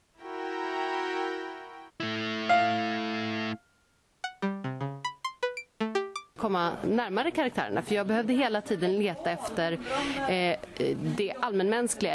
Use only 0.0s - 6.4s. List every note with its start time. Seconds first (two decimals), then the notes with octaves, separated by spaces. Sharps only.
0.21 E4 F#4 A#4 G5
2.00 A3 E4
2.49 F5
4.24 F#5
4.42 G3
4.64 C3
4.81 C#3
5.04 B5
5.24 C6
5.43 B4
5.57 D7
5.81 A3
5.95 G4
6.16 D6